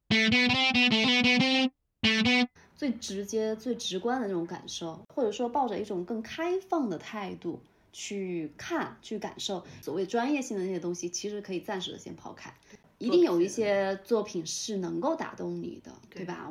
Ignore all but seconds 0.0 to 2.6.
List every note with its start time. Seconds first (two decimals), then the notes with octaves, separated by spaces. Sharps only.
0.11 A3
0.32 B3
0.49 B3
0.54 C4
0.75 B3
0.92 A3
1.04 C4
1.08 B3
1.24 B3
1.40 C4
2.04 A3
2.26 B3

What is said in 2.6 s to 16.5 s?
最直接、最直观的那种感受，或者说抱着一种更开放的态度去看、去感受。所谓专业性的那些东西，其实可以暂时的先抛开。一定有一些作品是能够打动你的，对吧？